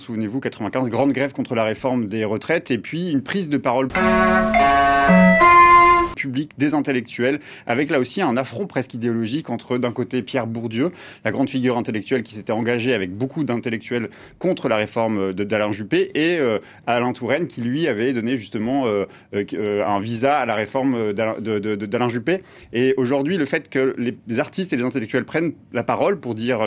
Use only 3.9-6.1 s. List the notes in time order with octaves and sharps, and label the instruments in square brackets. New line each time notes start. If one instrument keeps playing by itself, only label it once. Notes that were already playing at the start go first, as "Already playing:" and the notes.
[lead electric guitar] F#3 [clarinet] A3
[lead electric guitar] G#4 F5
[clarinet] F#3 [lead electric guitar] E5
[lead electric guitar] F4 [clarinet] C6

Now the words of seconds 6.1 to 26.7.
publique des intellectuels avec là aussi un affront presque idéologique entre d'un côté Pierre Bourdieu, la grande figure intellectuelle qui s'était engagée avec beaucoup d'intellectuels contre la réforme d'Alain Juppé et euh, Alain Touraine qui lui avait donné justement euh, euh, un visa à la réforme d'Alain Juppé. Et aujourd'hui, le fait que les artistes et les intellectuels prennent la parole pour dire